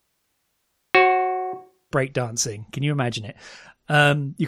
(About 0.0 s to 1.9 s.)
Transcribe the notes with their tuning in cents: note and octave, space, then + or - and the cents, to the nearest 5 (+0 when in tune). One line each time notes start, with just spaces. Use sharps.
F#4 +0 C#5 -45